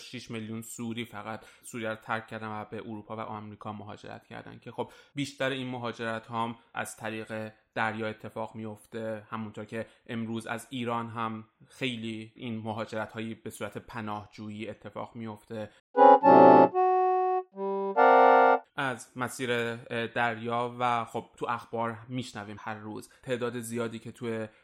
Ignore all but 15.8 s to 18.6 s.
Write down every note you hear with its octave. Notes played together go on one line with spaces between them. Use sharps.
C4 C#4 G#4 B4
A2 C3 F#3 C#4 D4 A5
F#4
G3
C4 A#4 D5 F5 F#5 A5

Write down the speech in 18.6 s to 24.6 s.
از مسیر دریا و خب تو اخبار میشنویم هر روز تعداد زیادی که توی